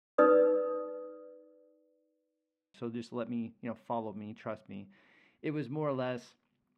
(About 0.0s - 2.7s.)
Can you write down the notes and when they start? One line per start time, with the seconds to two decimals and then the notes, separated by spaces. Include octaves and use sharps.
0.18 D#4 A#4 B4 D5 D#6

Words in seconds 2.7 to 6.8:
So just let me, you know, follow me, trust me. It was more or less,